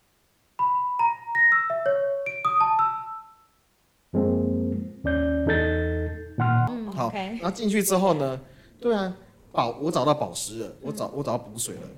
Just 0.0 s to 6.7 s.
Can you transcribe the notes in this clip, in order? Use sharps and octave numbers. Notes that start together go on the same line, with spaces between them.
B5
A#5
A#6
E6
E5
C#5
D7
D#6
A5
E6
F#2 F3 G#3 A#3 C4
D#2 C#4 D5 G6
E2 D#4 A4 G6 A6
A#2 D#3 F#5 C6 F6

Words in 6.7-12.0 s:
嗯，好，然后进去之后呢？对。啊。保我找到保湿了，我找我找到补水了，